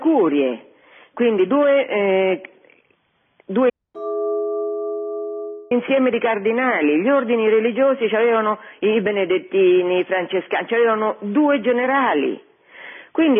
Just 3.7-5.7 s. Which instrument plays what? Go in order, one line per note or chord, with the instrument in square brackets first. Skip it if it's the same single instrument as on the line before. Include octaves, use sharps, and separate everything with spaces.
[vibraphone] E4 G#4 E5 D6